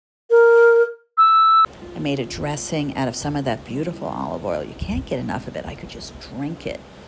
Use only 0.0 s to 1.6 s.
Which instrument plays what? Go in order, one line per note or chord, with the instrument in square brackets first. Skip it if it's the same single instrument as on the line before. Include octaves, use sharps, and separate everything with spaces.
[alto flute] A#4
[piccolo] E6